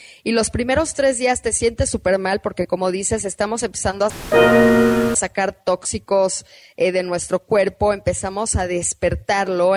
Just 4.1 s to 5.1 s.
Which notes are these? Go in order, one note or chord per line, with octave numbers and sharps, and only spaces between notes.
B2 A#3 F4 A#4 D#5